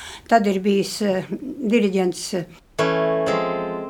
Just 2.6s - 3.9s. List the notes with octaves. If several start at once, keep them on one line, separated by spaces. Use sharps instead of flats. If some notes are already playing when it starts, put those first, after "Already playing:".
E3 A3 C#4
F3 G#3 C4